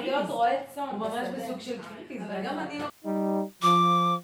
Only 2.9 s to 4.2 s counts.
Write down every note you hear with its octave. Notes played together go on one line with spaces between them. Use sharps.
G3 D#4
F3 D6